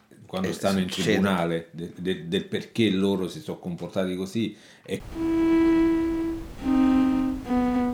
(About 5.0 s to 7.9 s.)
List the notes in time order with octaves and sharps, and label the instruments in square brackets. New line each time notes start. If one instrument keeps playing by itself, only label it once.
[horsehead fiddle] E4
C4 D#4
B3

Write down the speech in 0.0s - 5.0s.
quando Eh, stanno in tribunale de- de- del perché loro si sono comportati così e